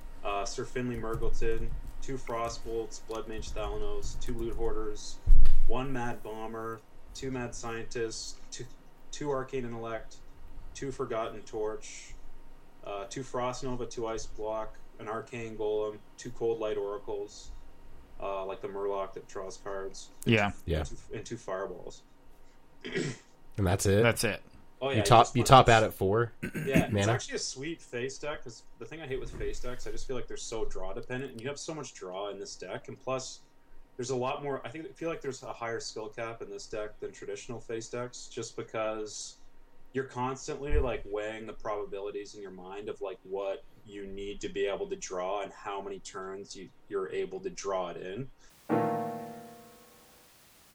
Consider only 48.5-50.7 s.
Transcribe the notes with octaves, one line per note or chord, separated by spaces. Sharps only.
A#2 D#3 E3 A3 A#3 F4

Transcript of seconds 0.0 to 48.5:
uh, Sir Finley Mrrgglton, two frost bolts, blood mage Thalnos, two loot hoarders, one mad bomber, two mad scientists, two two arcane intellect, two forgotten torch, uh, two frost nova, two ice block, an arcane golem, two cold light oracles, uh, like the murloc that draws cards Yeah, Yeah, and two, and two fireballs. and that's it. that's it. Oh yeah, you top just you top out at four. Yeah, it's actually a sweet face deck. Because the thing I hate with face decks, I just feel like they're so draw dependent, and you have so much draw in this deck, and plus, there's a lot more. I think I feel like there's a higher skill cap in this deck than traditional face decks, just because you're constantly like weighing the probabilities in your mind of like what you need to be able to draw and how many turns you, you're able to draw it in.